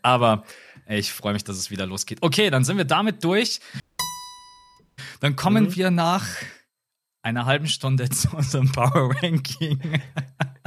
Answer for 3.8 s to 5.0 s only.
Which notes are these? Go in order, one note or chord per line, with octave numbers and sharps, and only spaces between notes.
B5